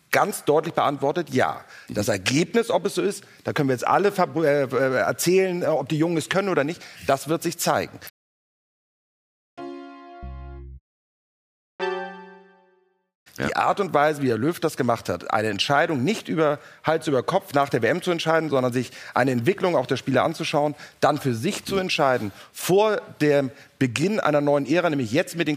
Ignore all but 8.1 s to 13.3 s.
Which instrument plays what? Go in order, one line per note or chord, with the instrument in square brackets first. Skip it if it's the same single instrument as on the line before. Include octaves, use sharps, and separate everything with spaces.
[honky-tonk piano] C#4 F4
[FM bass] C2
[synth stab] F#3 G4 A5 G6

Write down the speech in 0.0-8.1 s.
ganz deutlich beantwortet, ja. Das Ergebnis, ob es so ist, da können wir jetzt alle äh, äh, erzählen, äh, ob die Jungen es können oder nicht, das wird sich zeigen.